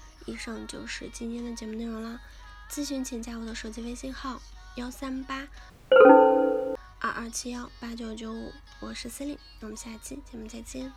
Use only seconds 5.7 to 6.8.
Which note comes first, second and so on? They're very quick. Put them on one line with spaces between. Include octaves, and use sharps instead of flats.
C5 B4 A4 C#4 D#4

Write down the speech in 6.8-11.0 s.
二二七幺八九九五，我是司令，我们下期节目再见。